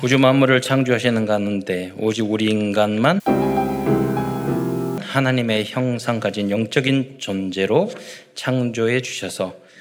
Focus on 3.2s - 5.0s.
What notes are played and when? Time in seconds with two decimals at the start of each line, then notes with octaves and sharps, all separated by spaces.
3.26 C#2 C#3 G3 C4 E4 G5
3.42 G#5
3.56 G5
3.86 C2 C3 E3 G#3
4.17 G#5
4.47 C3 F3 A#3 E4